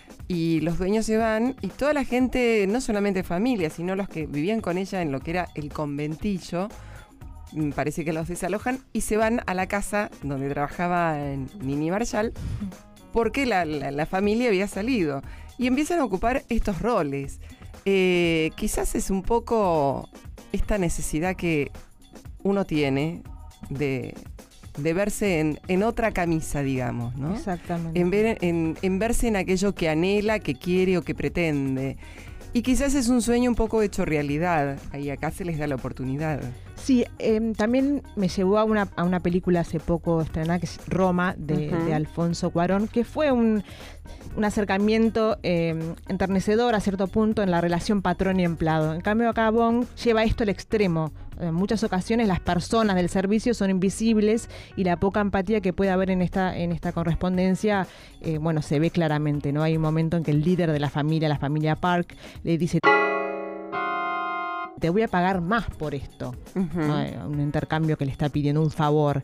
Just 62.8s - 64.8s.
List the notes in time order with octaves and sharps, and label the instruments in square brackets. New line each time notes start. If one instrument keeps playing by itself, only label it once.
[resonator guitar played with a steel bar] G3 G#4 [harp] E4 C#5 F5 [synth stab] C#6 F6 B6
[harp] F#4 G4 [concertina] F5 C6 D#6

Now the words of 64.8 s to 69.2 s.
te voy a pagar más por esto. Eh, un intercambio que le está pidiendo un favor.